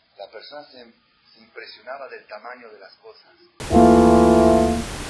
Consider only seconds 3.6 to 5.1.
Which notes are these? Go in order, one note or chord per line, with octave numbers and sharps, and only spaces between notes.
D#2 E3 A3 A#3 F4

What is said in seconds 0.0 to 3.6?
la persona se, impresionaba del tamaño de las cosas.